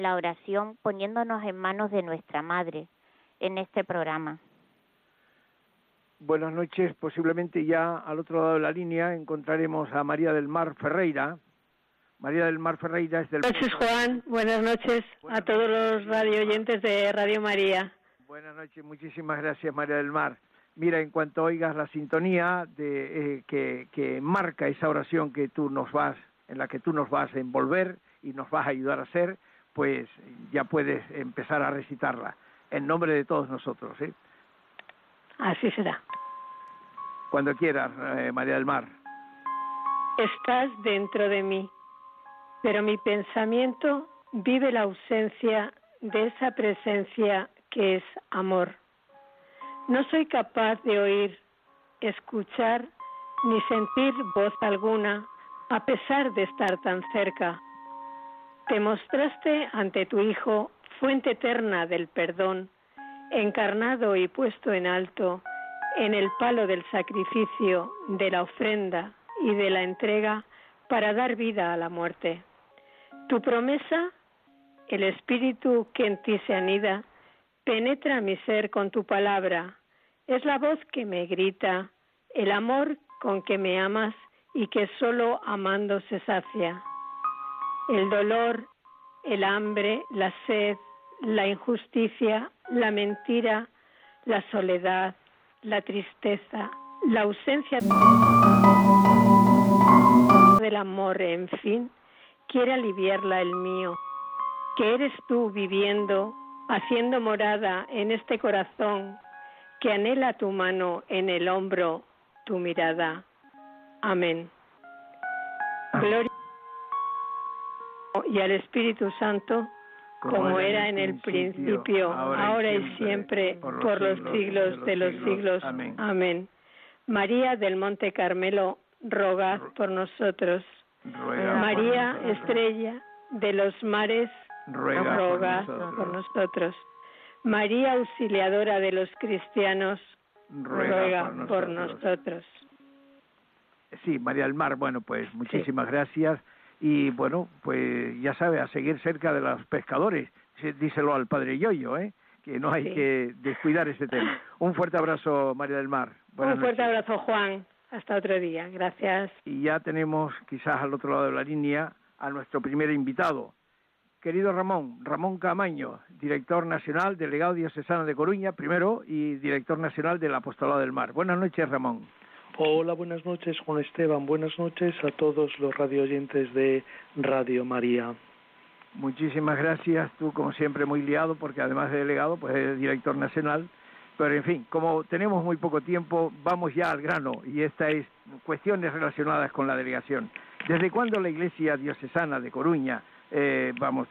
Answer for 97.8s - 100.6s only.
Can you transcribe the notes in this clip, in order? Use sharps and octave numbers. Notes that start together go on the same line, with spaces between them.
G3
D6
A#2 C#6
A#2 D6
G3 D#6
G3 B5
G3
A#2 B5
G3
B2 B5
G3
B5
B2 C6
B2
G3 D6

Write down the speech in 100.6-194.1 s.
del amor, en fin, quiere aliviarla el mío, que eres tú viviendo, haciendo morada en este corazón, que anhela tu mano en el hombro, tu mirada. Amén. Gloria y al Espíritu Santo, como, era en el principio, ahora, y siempre, por los, siglos, de los siglos. Amén. María del Monte Carmelo, rogad por nosotros. María, estrella de los mares, ruega, por, nosotros. María, auxiliadora de los cristianos, ruega, por, nosotros. Sí, María del Mar, bueno, pues muchísimas gracias. Y bueno, pues ya sabe, a seguir cerca de los pescadores. Díselo al padre Yoyo, ¿eh? que no hay que descuidar ese tema. Un fuerte abrazo, María del Mar. Un fuerte abrazo, Juan. Hasta otro día. Gracias. Y ya tenemos quizás al otro lado de la línea a nuestro primer invitado. Querido Ramón, Ramón Camaño, director nacional, delegado diocesano de Coruña, primero, y director nacional del Apostolado del Mar. Buenas noches, Ramón. Hola, buenas noches, Juan Esteban. Buenas noches a todos los radioyentes de Radio María. Muchísimas gracias, tú como siempre muy liado, porque además de delegado, pues eres director nacional pero en fin, como tenemos muy poco tiempo, vamos ya al grano y esta es cuestiones relacionadas con la delegación. ¿Desde cuándo la Iglesia diocesana de Coruña, eh, vamos,